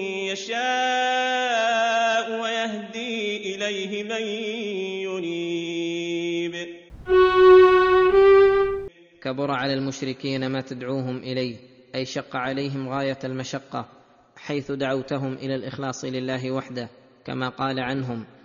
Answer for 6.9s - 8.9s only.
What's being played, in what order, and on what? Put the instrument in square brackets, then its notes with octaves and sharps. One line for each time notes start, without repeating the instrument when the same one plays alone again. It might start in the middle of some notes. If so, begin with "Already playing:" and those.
[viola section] F#4
G4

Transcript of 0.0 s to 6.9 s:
يشاء ويهدي إليه من ينيب.